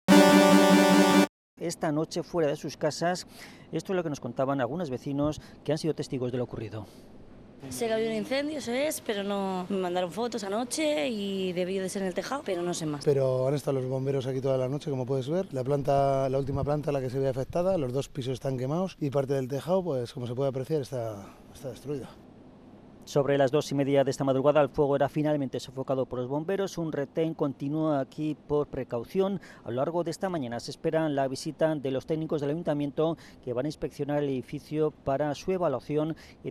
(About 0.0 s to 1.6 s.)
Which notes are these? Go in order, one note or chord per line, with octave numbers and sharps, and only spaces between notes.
F#3 G3 D4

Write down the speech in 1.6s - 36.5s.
esta noche fuera de sus casas. Esto es lo que nos contaban algunos vecinos que han sido testigos de lo ocurrido. Sé que había un incendio, eso es, pero no me mandaron fotos anoche y debió de ser en el tejado, pero no sé más. Pero han estado los bomberos aquí toda la noche, como puedes ver. La planta, la última planta, la que se ve afectada, los dos pisos están quemados y parte del tejado, pues como se puede apreciar, está, está destruida. Sobre las dos y media de esta madrugada, el fuego era finalmente sofocado por los bomberos. Un retén continúa aquí por precaución. A lo largo de esta mañana se espera la visita de los técnicos del ayuntamiento que van a inspeccionar el edificio para su evaluación y